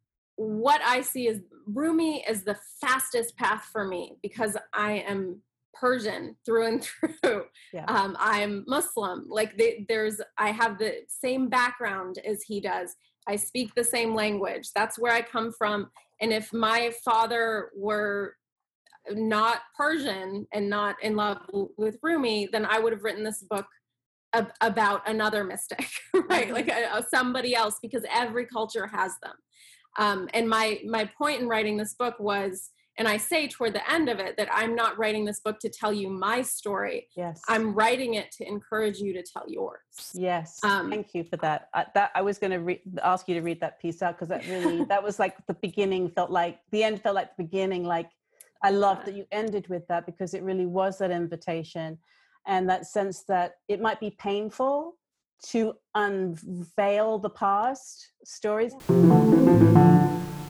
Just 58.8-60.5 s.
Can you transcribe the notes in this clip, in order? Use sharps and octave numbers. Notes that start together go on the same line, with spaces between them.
C3 F3
E3
D3 A3
E3 C4
F3
A2
E3
D3 F3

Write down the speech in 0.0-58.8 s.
what I see is Rumi is the fastest path for me because I am Persian through and through. Yeah. Um, I'm Muslim. Like they, there's, I have the same background as he does. I speak the same language. That's where I come from. And if my father were not Persian and not in love with Rumi, then I would have written this book ab- about another mystic, right? Mm-hmm. Like a, a, somebody else, because every culture has them. Um, and my my point in writing this book was and I say toward the end of it that I'm not writing this book to tell you my story. Yes. I'm writing it to encourage you to tell yours. Yes. Um, Thank you for that. I, that I was going to re- ask you to read that piece out because that really that was like the beginning felt like the end felt like the beginning. Like I love that you ended with that because it really was that invitation and that sense that it might be painful to unveil the past stories yeah.